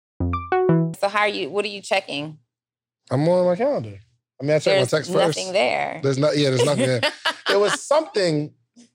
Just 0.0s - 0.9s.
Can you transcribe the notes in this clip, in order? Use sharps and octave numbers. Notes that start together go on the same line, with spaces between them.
F2
D6
F#4
E3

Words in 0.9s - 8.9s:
so how are you? What are you checking? I'm on my calendar. I mean, I check my text first. nothing there. There's not. Yeah, there's nothing there. there was something